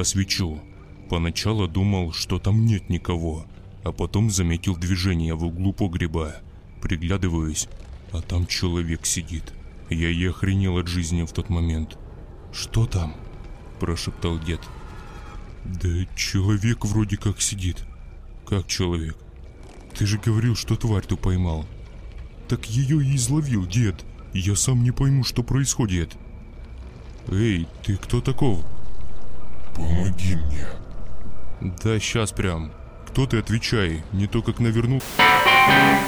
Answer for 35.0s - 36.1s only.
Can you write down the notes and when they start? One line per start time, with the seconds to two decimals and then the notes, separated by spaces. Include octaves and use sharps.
35.19 A4 C5 D5 F#5 A#5 B5
35.46 F#4 G5 C6
35.67 C#2 C#3 G3 B3 G5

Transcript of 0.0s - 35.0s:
свечу. Поначалу думал, что там нет никого а потом заметил движение в углу погреба. Приглядываюсь, а там человек сидит. Я и охренел от жизни в тот момент. «Что там?»– прошептал дед. «Да человек вроде как сидит». «Как человек?» «Ты же говорил, что тварь ту поймал». «Так ее и изловил, дед. Я сам не пойму, что происходит». «Эй, ты кто таков?» «Помоги мне». «Да сейчас прям». Кто ты, отвечай, не то как наверну